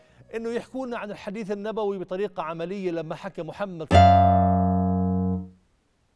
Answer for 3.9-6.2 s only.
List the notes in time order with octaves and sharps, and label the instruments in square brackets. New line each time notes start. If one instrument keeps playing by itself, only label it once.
[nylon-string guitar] F#2 D5 E5 F5